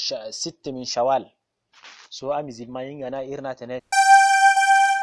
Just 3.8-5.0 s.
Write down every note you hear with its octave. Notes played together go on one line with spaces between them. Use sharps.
G5
G5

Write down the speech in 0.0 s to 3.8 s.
min shawal. So a musulman yingana irna tene